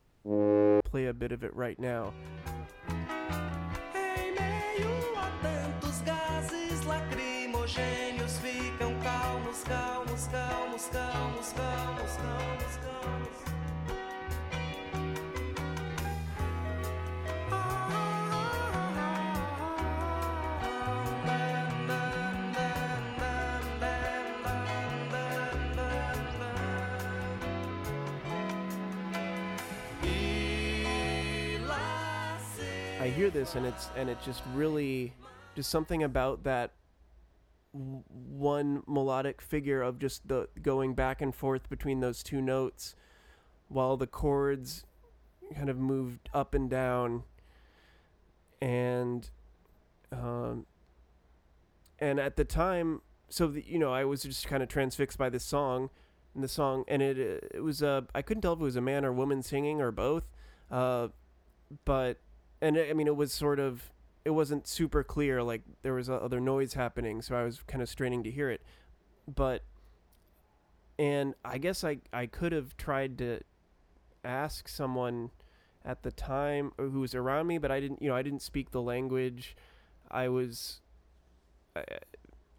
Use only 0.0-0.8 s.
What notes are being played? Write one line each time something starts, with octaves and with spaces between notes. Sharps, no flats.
G#2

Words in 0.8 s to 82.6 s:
play a bit of it right now this and it's and it just really just something about that one melodic figure of just the going back and forth between those two notes while the chords kind of moved up and down. And um and at the time so the, you know I was just kind of transfixed by this song and the song and it it was uh I couldn't tell if it was a man or woman singing or both uh but and I mean it was sort of it wasn't super clear like there was uh, other noise happening so I was kind of straining to hear it but and I guess I I could have tried to ask someone at the time uh, who was around me but I didn't you know I didn't speak the language I was I